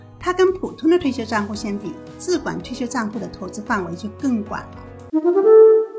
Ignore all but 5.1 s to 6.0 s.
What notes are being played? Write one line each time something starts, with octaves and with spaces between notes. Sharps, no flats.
D#4
F4
G4
A4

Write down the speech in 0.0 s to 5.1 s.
它跟普通的退休账户相比，自管退休账户的投资范围就更广了。